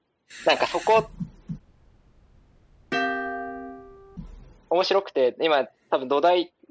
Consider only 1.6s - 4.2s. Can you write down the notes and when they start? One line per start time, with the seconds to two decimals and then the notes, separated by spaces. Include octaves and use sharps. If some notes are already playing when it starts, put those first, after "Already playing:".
2.92 C4 G4 A#4 F5